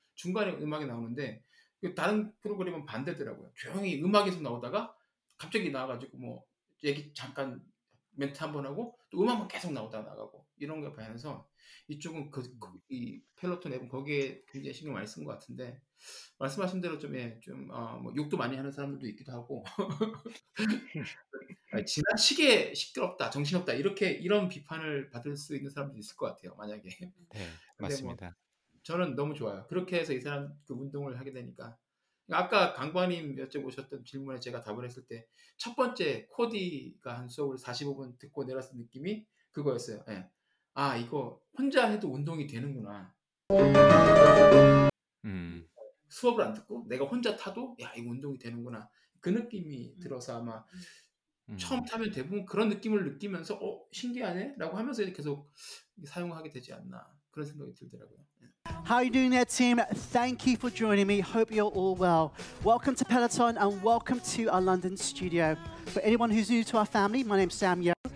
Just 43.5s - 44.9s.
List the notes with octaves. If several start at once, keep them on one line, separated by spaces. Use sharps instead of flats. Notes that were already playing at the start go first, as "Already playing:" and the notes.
Already playing: G3
C#3
G#2 D5
E3 D#5
G#3 D#5
D5
D3 D#5
G#3 D5
C#3 D5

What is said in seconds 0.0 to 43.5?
중간에 음악이 나오는데 그 다른 프로그램은 반대더라고요. 조용히 음악이 계속 나오다가 갑자기 나와가지고 뭐 얘기 잠깐 멘트 한 번 하고 또 음악만 계속 나오다 나가고 이런 걸 봐서 이쪽은 그, 그- 이 펠로톤 앱은 거기에 굉장히 신경 많이 쓴 것 같은데 말씀하신 대로 좀, 예, 좀, 어, 뭐 욕도 많이 하는 사람들도 있기도 하고 지나치게 시끄럽다, 정신없다 이렇게 이런 비판을 받을 수 있는 사람도 있을 것 같아요. 만약에 네, 근데 맞습니다. 저는 너무 좋아요. 그렇게 해서 이 사람 그 운동을 하게 되니까. 아까 강관님 여쭤보셨던 질문에 제가 답을 했을 때 첫 번째 코디가 한 수업을 45분 듣고 내렸을 느낌이 그거였어요. 예. 아 이거 혼자 해도 운동이 되는구나.